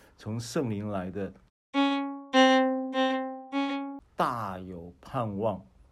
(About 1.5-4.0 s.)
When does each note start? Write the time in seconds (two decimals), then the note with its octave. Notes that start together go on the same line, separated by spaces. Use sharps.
1.75 C#4
2.34 C4
2.94 C4
3.53 C#4